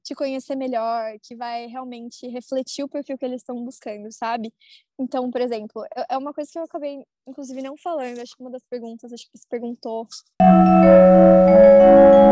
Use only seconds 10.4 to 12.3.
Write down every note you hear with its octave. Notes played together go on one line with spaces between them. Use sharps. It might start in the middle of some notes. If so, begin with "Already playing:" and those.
Already playing: F#3 E5 F#5
E4
E5
F#3 C#5
E4
G#3 C#5
C#5
C#4 E4 F#5
G#5
G#3 G#5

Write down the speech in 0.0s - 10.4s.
te conhecer melhor, que vai realmente refletir o perfil que eles estão buscando, sabe? Então, por exemplo, é uma coisa que eu acabei, inclusive, não falando, acho que uma das perguntas, acho que se perguntou